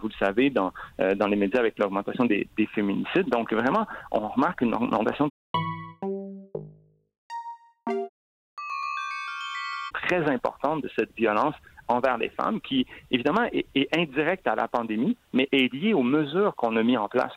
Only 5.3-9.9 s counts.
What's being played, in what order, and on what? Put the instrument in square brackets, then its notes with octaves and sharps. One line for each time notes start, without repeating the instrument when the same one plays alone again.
[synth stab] G#1 E3 B5 C#6
G3
G#1
A#5
A#3 G4 F5
[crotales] D6
C#6
D6
G6
C#7
F6
G7
B6
F6